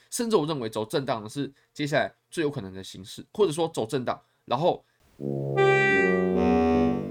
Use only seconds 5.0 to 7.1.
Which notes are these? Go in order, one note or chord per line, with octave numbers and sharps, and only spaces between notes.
C#2
G4
F#2
E2
G1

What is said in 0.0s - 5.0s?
甚至我认为走震荡的是接下来最有可能的形式，或者说走震荡，然后